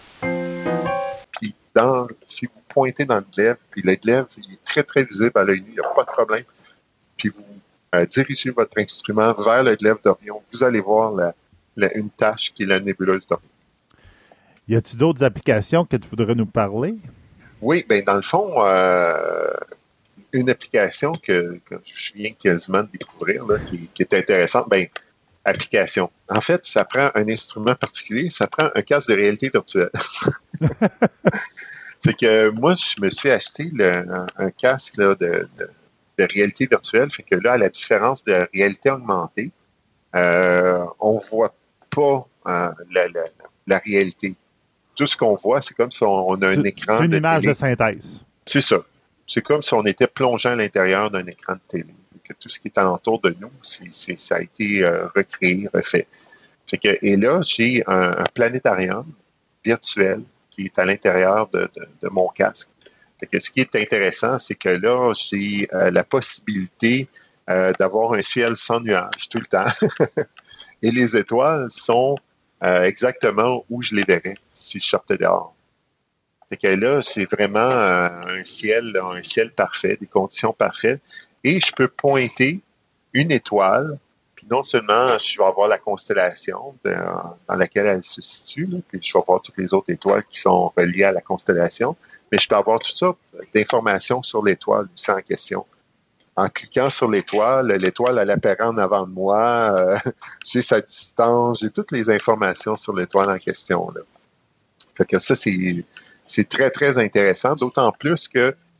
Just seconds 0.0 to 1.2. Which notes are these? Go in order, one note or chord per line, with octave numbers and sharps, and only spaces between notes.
F3 C4 C7
E3 F3 B3 D#4
C5 C#5 G5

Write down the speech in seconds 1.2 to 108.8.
Puis dans, si vous pointez dans le glaive, puis le glaive il est très, très visible à l'œil nu, il n'y a pas de problème. Puis vous euh, dirigez votre instrument vers le glaive d'Orion, vous allez voir la, une tâche qui est la nébuleuse d'Orion. Y a-t-il d'autres applications que tu voudrais nous parler? Oui, bien, dans le fond, euh, une application que, je viens quasiment de découvrir, qui, est intéressante, bien, application. En fait, ça prend un instrument particulier, ça prend un casque de réalité virtuelle. C'est que moi, je me suis acheté un, casque de, de, réalité virtuelle. Fait que là, à la différence de réalité augmentée, euh, on voit pas euh, la, réalité. Tout ce qu'on voit, c'est comme si on, a un écran. C'est une image de synthèse. C'est ça. C'est comme si on était plongé à l'intérieur d'un écran de télé. Que tout ce qui est alentour de nous, ça a été euh, recréé, refait. que, et là, j'ai un, planétarium virtuel qui est à l'intérieur de, mon casque. que ce qui est intéressant, c'est que là, j'ai euh, la possibilité d'avoir un ciel sans nuages tout le temps. Et les étoiles sont euh, exactement où je les verrais si je sortais dehors. Que là, c'est vraiment euh, un ciel, un ciel parfait, des conditions parfaites. Et je peux pointer une étoile, puis non seulement je vais avoir la constellation dans laquelle elle se situe, puis je vais voir toutes les autres étoiles qui sont reliées à la constellation, mais je peux avoir toutes sortes d'informations sur l'étoile en question en cliquant sur l'étoile, l'étoile, elle apparaît en avant de moi, euh, j'ai sa distance, j'ai toutes les informations sur l'étoile en question. Là. Fait que ça, c'est très, très intéressant, d'autant plus que